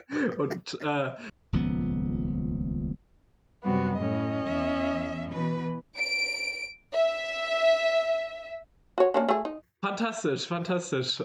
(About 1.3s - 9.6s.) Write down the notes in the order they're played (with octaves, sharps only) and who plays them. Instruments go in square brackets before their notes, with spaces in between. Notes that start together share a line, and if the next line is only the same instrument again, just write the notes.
[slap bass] D#1 C#2 F3 B3
[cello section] F#2 C3 G3 [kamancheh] B3 F#4
[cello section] A2 [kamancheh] C#4 D#5
[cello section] E2 E5
B2 E3 B4
[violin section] D7
E5
[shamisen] F#4 C#5
A#3 C#4 D4
A3 G#4
D#4